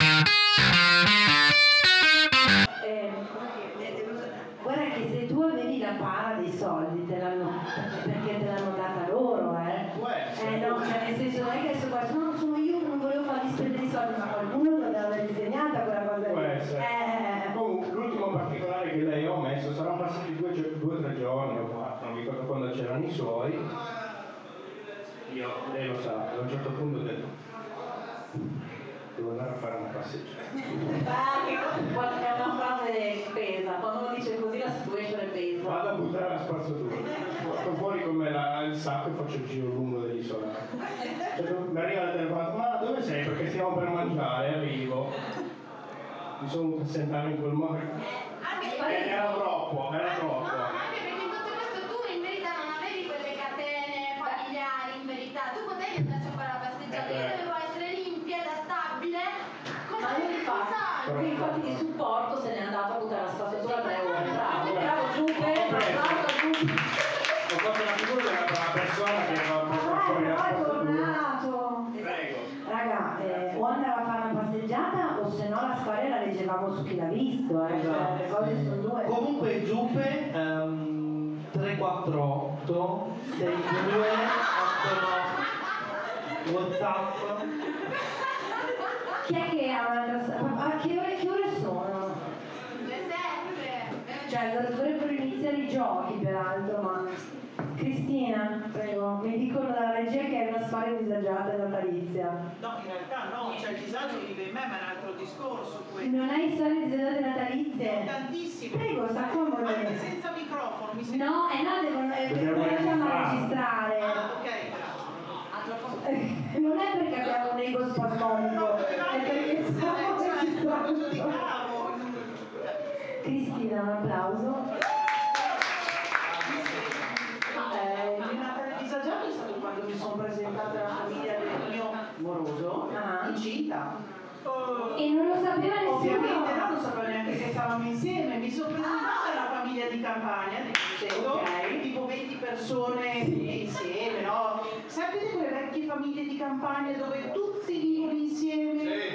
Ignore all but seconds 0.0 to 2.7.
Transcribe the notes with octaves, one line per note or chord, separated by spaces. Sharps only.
D#3
G#4
C2
F3
G#3
D3
D5
F#4
D#4
C4
G2